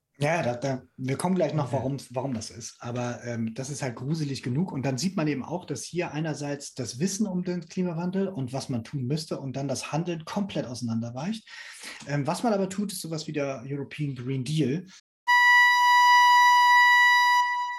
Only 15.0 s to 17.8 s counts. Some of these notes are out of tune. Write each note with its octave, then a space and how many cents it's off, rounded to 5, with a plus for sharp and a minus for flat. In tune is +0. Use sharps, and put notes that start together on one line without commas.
B5 -15